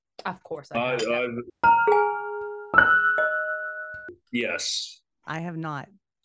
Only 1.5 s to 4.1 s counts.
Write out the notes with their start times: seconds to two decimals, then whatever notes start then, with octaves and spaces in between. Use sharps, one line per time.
1.64 A#5 F6
1.87 G#4 G#5
2.74 E6 F#6
3.18 D#5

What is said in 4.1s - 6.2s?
yes. I have not.